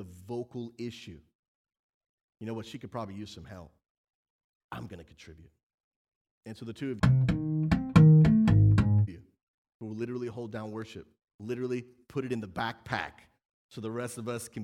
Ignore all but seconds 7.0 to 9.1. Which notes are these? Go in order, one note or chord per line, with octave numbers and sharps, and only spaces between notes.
C3
D#3
C4
D#3
A3
G#1
G#2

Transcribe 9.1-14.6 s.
you who will literally hold down worship, literally put it in the backpack so the rest of us can